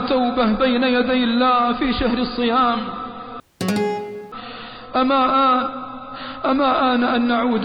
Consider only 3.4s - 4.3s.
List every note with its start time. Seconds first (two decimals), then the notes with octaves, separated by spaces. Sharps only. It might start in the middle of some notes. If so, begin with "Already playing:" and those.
3.61 F#3
3.68 G#3
3.76 G#4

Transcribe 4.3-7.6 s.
أما آن أما آن أن نعود